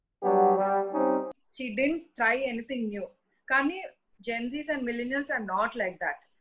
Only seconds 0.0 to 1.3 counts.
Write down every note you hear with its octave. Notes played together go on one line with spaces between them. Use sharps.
F#3 G3 B3 D4 G4
G3
G3 C4 C#4 D#4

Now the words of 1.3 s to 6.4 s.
she didn't try anything new. Kani, Gen Zs and millennials are not like that.